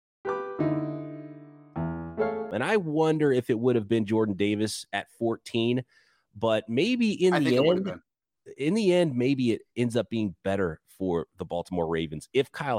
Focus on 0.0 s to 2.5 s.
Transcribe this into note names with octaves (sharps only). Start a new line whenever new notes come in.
G4 B4 D6
D3 D#4 E4
E2
A3 G#4 A4 C#5 F5